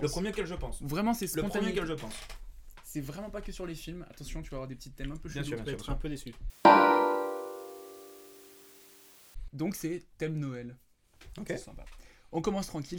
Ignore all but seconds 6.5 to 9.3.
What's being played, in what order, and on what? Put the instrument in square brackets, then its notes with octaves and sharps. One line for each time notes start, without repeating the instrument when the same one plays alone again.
[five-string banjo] D4 F4 G4 A#4 B4